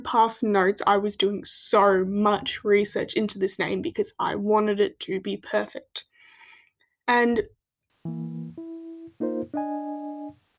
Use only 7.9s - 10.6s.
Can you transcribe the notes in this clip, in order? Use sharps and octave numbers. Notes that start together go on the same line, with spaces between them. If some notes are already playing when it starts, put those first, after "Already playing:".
E3 A#3
E4
A#3 D#4 F4 A#4 C5
D4 D#5 G#5